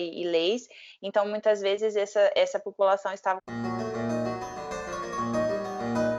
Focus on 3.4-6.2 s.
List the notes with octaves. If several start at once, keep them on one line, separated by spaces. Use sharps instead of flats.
A#2
F#3
A3
A#2
D#4
F#3
B3
D3
D4 C5
F3
C#5
A#3
C#5
A#2
D#4 C#5
G3
B3
A#2
D#4 B4